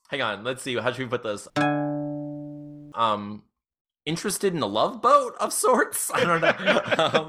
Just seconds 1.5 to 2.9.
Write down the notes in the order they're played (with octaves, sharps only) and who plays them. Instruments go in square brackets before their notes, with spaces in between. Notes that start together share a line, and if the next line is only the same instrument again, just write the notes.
[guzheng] D3 G#5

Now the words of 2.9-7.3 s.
Um, interested in a love boat of sorts. I don't know.